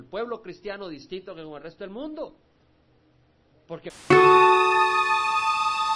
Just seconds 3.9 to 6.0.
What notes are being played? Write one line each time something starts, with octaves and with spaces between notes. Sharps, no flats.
F#4 A4 A5 C#6 D#6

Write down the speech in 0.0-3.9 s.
pueblo cristiano distinto que con el resto del mundo. Porque